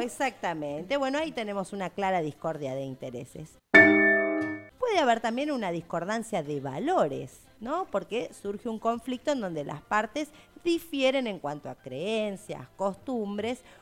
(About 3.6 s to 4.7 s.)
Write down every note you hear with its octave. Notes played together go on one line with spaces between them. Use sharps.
G#2 G4 E5 A6 C#7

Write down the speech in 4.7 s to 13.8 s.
Puede haber también una discordancia de valores, ¿no? Porque surge un conflicto en donde las partes difieren en cuanto a creencias, costumbres